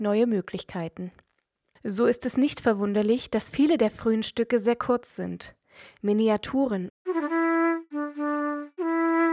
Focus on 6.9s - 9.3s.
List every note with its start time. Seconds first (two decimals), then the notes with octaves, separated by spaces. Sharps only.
7.06 F#4
7.13 E4
7.21 D4
7.29 E4
7.92 D4
8.15 D4
8.78 F#4
8.82 E4